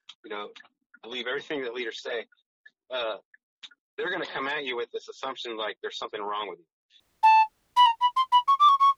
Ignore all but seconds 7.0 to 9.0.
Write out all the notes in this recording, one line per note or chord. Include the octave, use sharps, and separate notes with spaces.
A5
B5
A#5
B5
C6
B5
C#6
D6
C#6
C#6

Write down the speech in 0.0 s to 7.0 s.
you know, believe everything that leaders say, uh, they're going to come at you with this assumption like there's something wrong with you.